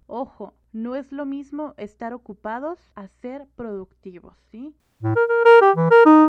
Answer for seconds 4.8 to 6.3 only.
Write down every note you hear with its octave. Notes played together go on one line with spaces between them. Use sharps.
A2
A#4
A#4
A#4
G4
E3
A#4
D#4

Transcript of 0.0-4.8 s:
Ojo, No es lo mismo estar ocupados a ser productivos, ¿sí?